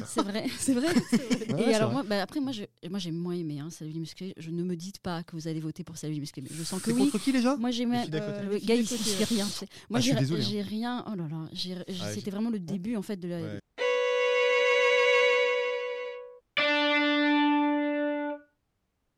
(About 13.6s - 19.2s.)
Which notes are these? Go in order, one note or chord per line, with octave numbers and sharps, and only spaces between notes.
B4 C#5
D4 D5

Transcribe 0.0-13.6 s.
C'est vrai, c'est vrai. Et alors vrai. moi, bah, après moi, j'ai moins aimé hein, Salut les musclés. Je ne me dites pas que vous allez voter pour Salut les musclés, mais je sens que oui. contre qui déjà? Moi j'aimais Côté. euh, le gars qui fait rien. Moi Ah, je suis j'ai rien. Oh là là, Ah, c'était vraiment le début en fait de la Ouais.